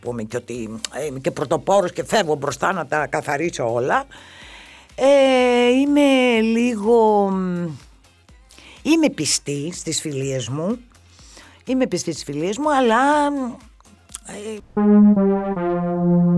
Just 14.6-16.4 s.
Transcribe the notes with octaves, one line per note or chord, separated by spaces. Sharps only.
G#3
G3
F3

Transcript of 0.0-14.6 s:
πούμε και ότι ε, είμαι και πρωτοπόρος και φεύγω μπροστά να τα καθαρίσω όλα. Ε, είμαι λίγο... Είμαι πιστή στις φιλίες μου. Είμαι πιστή στις φιλίες μου αλλά